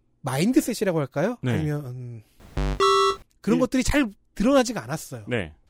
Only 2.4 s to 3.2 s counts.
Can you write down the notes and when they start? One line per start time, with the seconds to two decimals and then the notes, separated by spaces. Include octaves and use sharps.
2.57 G1
2.80 G4 C#6 E6